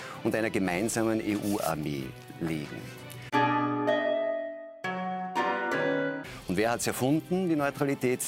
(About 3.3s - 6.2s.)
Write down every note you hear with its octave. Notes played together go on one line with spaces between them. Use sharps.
B2 D4 G#4
D#5 E5
F#3
G3 B3 F4 A#5
D#3 C#4 B4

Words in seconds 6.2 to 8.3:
Und wer hat es erfunden, die Neutralität?